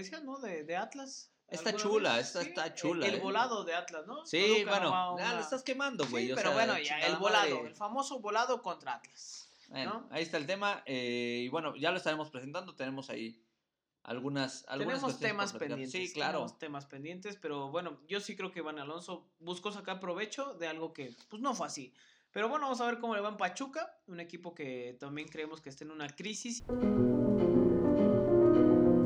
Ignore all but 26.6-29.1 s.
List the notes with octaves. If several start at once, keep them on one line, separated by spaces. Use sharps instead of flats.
B3
G#3
B2
D4
G#3
F3
F#2
B3
D4
G#3
B2
F4
D#4
B3
F3
F3